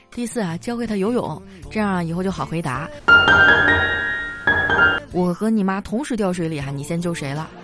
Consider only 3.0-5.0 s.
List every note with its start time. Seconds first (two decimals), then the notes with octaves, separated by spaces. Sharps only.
3.08 F6
3.28 G6
3.48 G#6
3.68 A#6
4.47 G#6
4.70 G6
4.78 F6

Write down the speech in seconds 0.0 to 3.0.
第四啊，教会他游泳，这样啊以后就好回答。